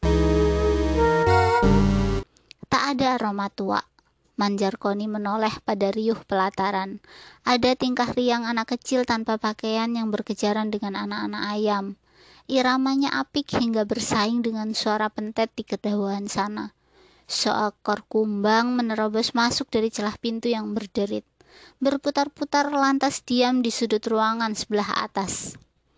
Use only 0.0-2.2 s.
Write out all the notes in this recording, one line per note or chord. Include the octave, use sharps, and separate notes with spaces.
C#2 E3 D#4 G#4
A#4
F#2 F#4 F5 F#5
F1 G2 C#3 G3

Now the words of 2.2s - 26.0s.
Tak ada aroma tua. Manjarkoni menoleh pada riuh pelataran. Ada tingkah riang anak kecil tanpa pakaian yang berkejaran dengan anak-anak ayam. Iramanya apik hingga bersaing dengan suara pentet di kedauan sana. Seekor kumbang menerobos masuk dari celah pintu yang berderit. Berputar-putar lantas diam di sudut ruangan sebelah atas.